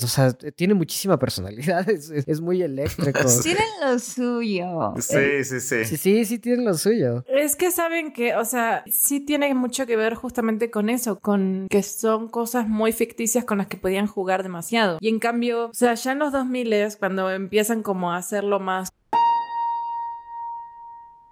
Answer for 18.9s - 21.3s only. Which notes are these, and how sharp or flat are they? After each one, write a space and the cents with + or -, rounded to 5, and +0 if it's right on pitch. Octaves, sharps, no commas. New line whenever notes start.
A#5 +5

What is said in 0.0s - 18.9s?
o sea, tiene muchísima personalidad. Es, es- es muy eléctrico. Tienen lo suyo. Sí, sí, sí. Sí, sí, sí, tiene lo suyo. Es que saben que, o sea, sí tiene mucho que ver justamente con eso, con que son cosas muy ficticias con las que podían jugar demasiado. Y en cambio, o sea, ya en los 2000 cuando empiezan como a hacerlo más